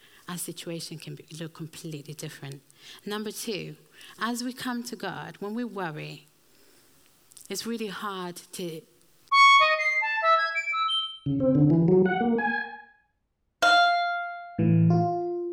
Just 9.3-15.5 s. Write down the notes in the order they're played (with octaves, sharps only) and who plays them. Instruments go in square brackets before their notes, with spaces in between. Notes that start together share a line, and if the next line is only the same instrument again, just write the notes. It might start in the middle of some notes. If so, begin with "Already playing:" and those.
[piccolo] C#6
D#5
C7
A5
E5
G#6
D7
E6
G7
[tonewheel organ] C#3
C4
D3
E3
F#3
F#5
A#3
G#5
[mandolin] F5
[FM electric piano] A2 E3
F4